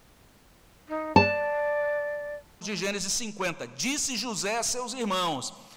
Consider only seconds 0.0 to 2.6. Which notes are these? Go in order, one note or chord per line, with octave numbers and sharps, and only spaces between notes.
D#4
D5 A5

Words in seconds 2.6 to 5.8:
de Gênesis 50: Disse José a seus irmãos: